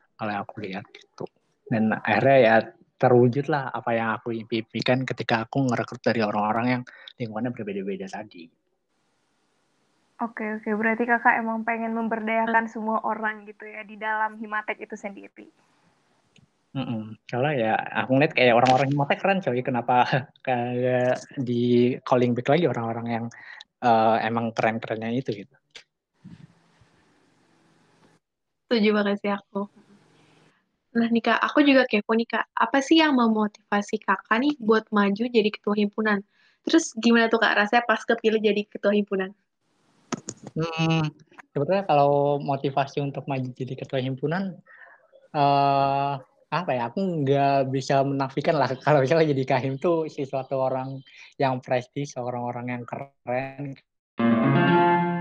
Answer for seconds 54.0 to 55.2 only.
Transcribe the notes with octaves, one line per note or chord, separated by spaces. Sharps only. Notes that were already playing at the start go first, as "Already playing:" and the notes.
A#2
A2
C#3
F3
F3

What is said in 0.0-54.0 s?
kalau aku lihat gitu dan akhirnya ya terwujud lah apa yang aku impikan ketika aku ngerekrut dari orang-orang yang lingkungannya berbeda-beda tadi. Oke oke berarti kakak emang pengen memberdayakan semua orang gitu ya di dalam Himatek itu sendiri. Mm Soalnya ya aku ngeliat kayak orang-orang yang mata keren coy, kenapa kayak di calling back lagi orang-orang yang uh, emang keren-kerennya itu gitu. Setuju banget sih aku. Nah nih kak, aku juga kepo nih kak, apa sih yang memotivasi kakak nih buat maju jadi ketua himpunan? Terus gimana tuh kak rasanya pas kepilih jadi ketua himpunan? Hmm, sebetulnya kalau motivasi untuk maju jadi ketua himpunan, uh, apa ya aku nggak bisa menafikan lah kalau misalnya jadi kahim tuh sesuatu orang yang prestis orang-orang yang keren